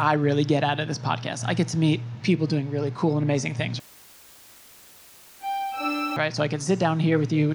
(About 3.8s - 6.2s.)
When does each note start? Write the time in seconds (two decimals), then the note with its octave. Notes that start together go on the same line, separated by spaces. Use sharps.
5.43 G5
5.77 D4 G5 E6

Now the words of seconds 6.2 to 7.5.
right? So I to sit down here with you,